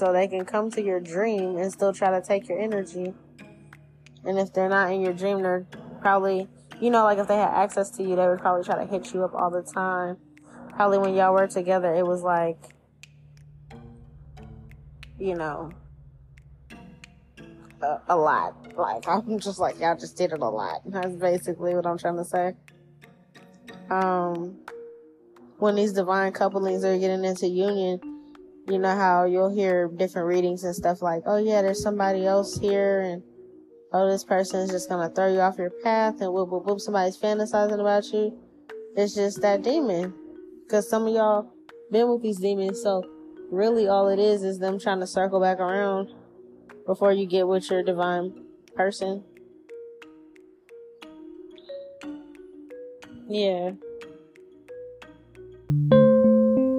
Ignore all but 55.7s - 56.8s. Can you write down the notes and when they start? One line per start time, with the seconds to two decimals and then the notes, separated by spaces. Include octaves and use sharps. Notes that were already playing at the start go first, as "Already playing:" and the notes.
Already playing: D3
55.91 A3 C5
56.24 A3
56.57 C4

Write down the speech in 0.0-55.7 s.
so they can come to your dream and still try to take your energy. And if they're not in your dream, they're probably, you know, like if they had access to you, they would probably try to hit you up all the time. Probably when y'all were together, it was like, you know, a, a lot. Like, I'm just like, y'all just did it a lot. That's basically what I'm trying to say. Um, when these divine couplings are getting into union, you know how you'll hear different readings and stuff like, oh yeah, there's somebody else here and oh, this person is just gonna throw you off your path and whoop, whoop, whoop, somebody's fantasizing about you. It's just that demon. Cause some of y'all been with these demons, so really all it is is them trying to circle back around before you get with your divine person. Yeah.